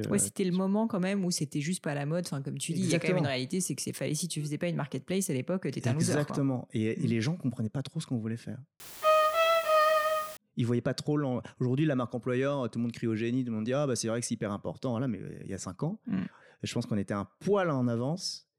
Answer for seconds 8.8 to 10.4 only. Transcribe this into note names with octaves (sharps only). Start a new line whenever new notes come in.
D#5
E5
D#5